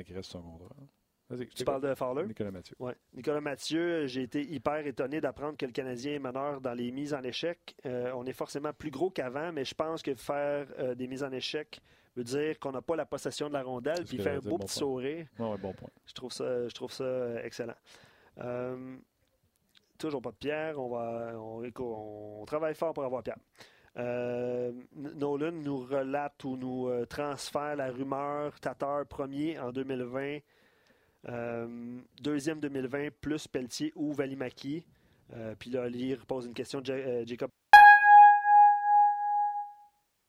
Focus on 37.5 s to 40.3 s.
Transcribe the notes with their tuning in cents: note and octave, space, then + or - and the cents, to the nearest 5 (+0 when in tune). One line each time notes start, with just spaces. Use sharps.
G#5 -10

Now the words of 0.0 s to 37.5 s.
il reste sur son contrat. Je Tu parles de Fowler? Nicolas Mathieu. Ouais. Nicolas Mathieu, j'ai été hyper étonné d'apprendre que le Canadien est meneur dans les mises en échec. Euh, on est forcément plus gros qu'avant, mais je pense que faire euh, des mises en échec veut dire qu'on n'a pas la possession de la rondelle, puis il fait un beau bon petit point. sourire. Ouais, ouais, bon point. Je trouve ça, je trouve ça euh, excellent. Euh, toujours pas de Pierre. On, va, on travaille fort pour avoir Pierre. Euh, Nolan nous relate ou nous euh, transfère la rumeur Tatar premier en 2020, euh, deuxième 2020 plus Pelletier ou Valimaki. Euh, puis là, lui pose une question. Ja- Jacob